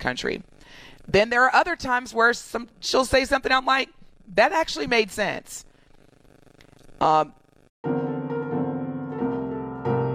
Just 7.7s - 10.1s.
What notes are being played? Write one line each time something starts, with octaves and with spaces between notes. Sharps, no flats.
E2 D3 F3 C4 A#4
A4
A#4
A#4
E2 D3 F3 C4 A4
A4
C2 C3 F3 A3 A#4
A4
C2 C3 F3 A3 A#4